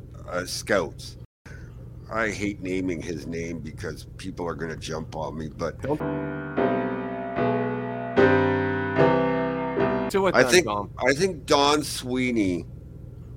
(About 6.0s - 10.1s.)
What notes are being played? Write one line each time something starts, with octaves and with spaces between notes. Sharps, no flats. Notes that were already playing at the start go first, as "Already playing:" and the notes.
Already playing: D#2 D3 G3 B3 E4
B1 B2 G3 C4 D#4
B1 B2 G#3
G2 D#3 G3 C4 D#4
C2 C3 E3
C2 B2 G3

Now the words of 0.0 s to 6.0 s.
uh, scouts. I hate naming his name because people are going to jump on me, but Don't